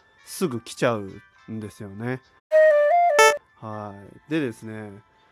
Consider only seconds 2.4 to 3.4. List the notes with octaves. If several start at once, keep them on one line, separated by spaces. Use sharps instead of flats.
D#5
D5
F5
D5
A4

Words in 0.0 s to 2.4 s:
すぐ来ちゃうんですよね。